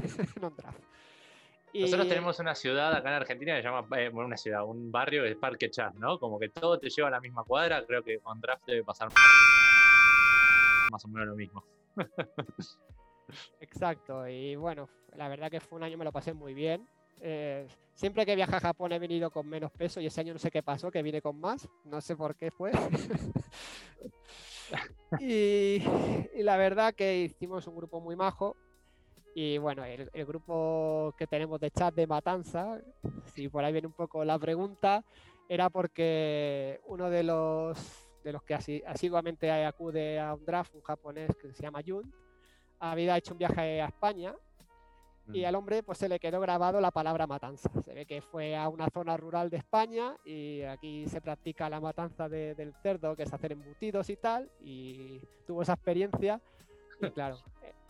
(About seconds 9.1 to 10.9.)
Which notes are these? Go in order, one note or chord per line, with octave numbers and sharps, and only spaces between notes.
D6 F6 G6 C7 D7 D#7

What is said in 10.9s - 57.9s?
más o menos lo mismo. Exacto, y bueno, la verdad que fue un año, me lo pasé muy bien. Eh, siempre que viajo a Japón he venido con menos peso y ese año no sé qué pasó, que vine con más, no sé por qué fue. y, la verdad que hicimos un grupo muy majo. Y bueno, el, grupo que tenemos de chat de Matanza, si por ahí viene un poco la pregunta, era porque uno de los, de los que asi- asiduamente acude a un draft, un japonés que se llama Jun, había hecho un viaje a España y al hombre pues se le quedó grabado la palabra matanza. Se ve que fue a una zona rural de España y aquí se practica la matanza de- del cerdo, que es hacer embutidos y tal, y tuvo esa experiencia. Y claro, eh,